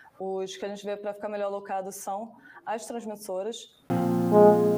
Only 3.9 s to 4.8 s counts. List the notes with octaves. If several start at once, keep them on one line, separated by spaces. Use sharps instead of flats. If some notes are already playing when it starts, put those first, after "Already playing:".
Already playing: A#2 F3 C4 F4
G#3